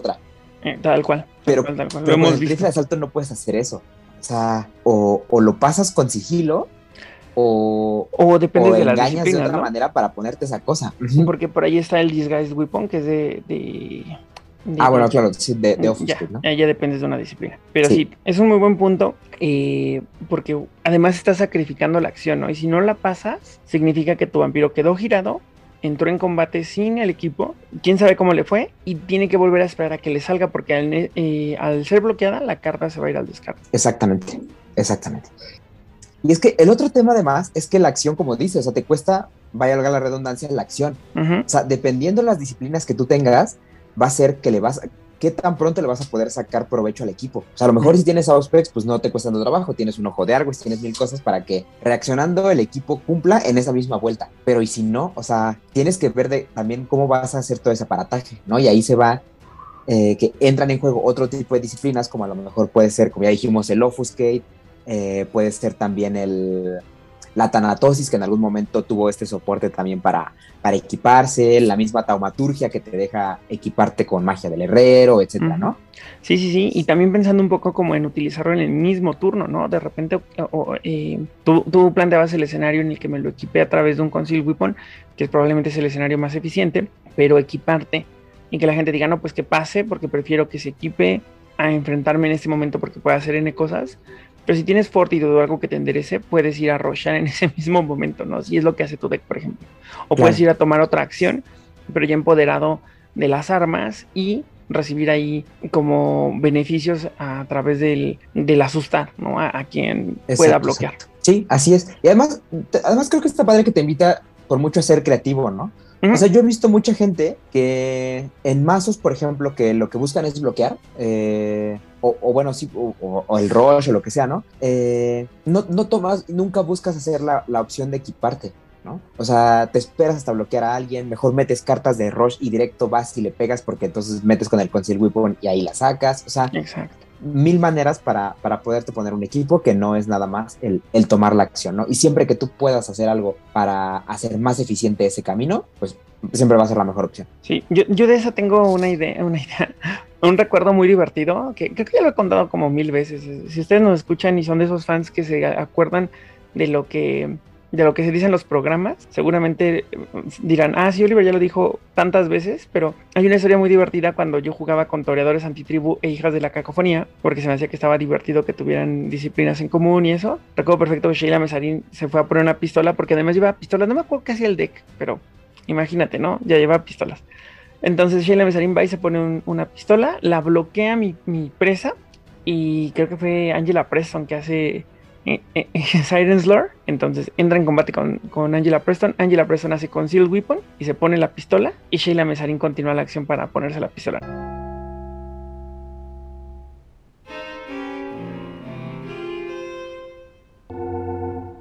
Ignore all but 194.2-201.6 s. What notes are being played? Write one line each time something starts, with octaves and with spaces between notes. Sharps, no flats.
C2 F4 E5 G#5
D#4 A4 C5
C#4 G4 B4
F2 A#2 A#3
C3 E3 A3
F4 G4 G#4
C5
F#2 C4 F4 A#4 F#5 A5